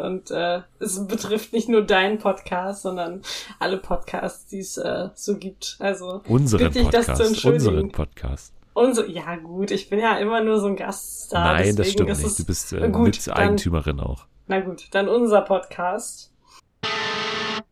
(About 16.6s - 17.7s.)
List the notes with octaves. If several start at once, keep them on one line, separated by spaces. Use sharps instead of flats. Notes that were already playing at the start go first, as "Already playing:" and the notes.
G#3 A3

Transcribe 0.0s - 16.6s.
Und äh, es betrifft nicht nur deinen Podcast, sondern alle Podcasts, die es äh, so gibt. Also unseren Podcast, unseren Podcast. Unser, ja gut, ich bin ja immer nur so ein Gaststar. Nein, das stimmt nicht. Du bist äh, gut, Miteigentümerin dann, auch. Na gut, dann unser Podcast.